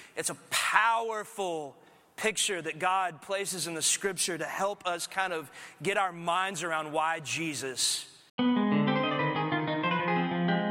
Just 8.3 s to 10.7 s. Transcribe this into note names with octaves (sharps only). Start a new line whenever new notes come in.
B3
G#3
D3
C4 G4
C5
D3 D#5
D5
D#3 B4
D#3 G#4
D#3 F4
D#3 D#4
F3 C5
B4
F3
G#4
C4
F3
G#3 G4